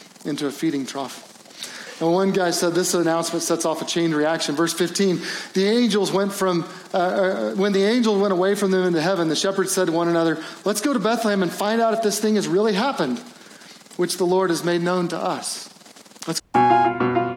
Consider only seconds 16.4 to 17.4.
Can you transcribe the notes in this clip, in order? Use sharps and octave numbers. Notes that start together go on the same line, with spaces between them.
B2 G#5
F4
F4
B2
F4